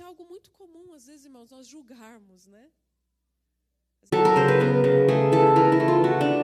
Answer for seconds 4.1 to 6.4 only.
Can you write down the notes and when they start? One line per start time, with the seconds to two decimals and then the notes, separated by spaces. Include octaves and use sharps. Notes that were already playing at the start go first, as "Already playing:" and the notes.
4.12 F#3 A4
4.25 A#4
4.36 C#3 C5
4.48 B4
4.60 B3 A#4
4.84 C#3
5.08 A3 G#4
5.32 E3 A4
5.56 E3 A#4
5.72 E4
5.80 A3
5.88 F4
6.04 A3 F#4
6.21 D4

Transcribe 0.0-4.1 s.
algo muito comum, às vezes, irmãos, nós julgarmos, né? Às